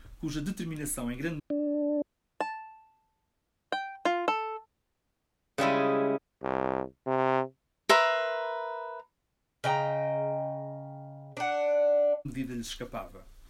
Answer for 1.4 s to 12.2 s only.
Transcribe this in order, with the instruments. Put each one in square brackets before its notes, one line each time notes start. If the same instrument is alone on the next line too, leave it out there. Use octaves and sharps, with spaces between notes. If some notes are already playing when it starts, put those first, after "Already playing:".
[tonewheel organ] D4
[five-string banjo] A5
G5
F4
A4
[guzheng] C#3 G3 G#3 E4
[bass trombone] C2
C3
[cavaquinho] A#4 B4 E5 C6
[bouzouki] C#3 D#5 G5 A#5
D4 F#5